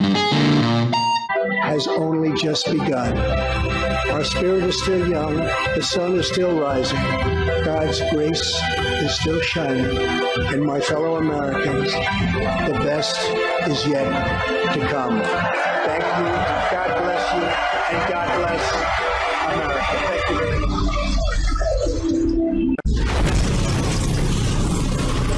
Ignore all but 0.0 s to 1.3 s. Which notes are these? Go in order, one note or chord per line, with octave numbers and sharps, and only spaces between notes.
G2 G3
G#4
D3 A#3
A#2
A#5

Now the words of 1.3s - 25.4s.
has only just begun. Our spirit is still young, the sun is still rising, God's grace is still shining, and my fellow Americans, the best is yet to come. Thank you, God bless you, and God bless America. Thank you much.